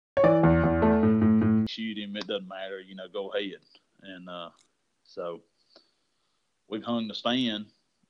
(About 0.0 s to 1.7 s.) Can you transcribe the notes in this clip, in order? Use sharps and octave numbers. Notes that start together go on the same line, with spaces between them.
C#5
E3 D5
E2
E2
A3
A2
A2
A2